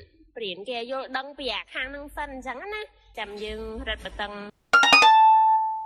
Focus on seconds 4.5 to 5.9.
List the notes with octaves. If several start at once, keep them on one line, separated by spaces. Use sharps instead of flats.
F6
A#5
D#6
A5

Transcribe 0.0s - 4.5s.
បរៀនគេយល់ដឹងពីអាខាងហ្នឹងសិនអញ្ចឹងណាចាំយើងរឹតបន្តឹង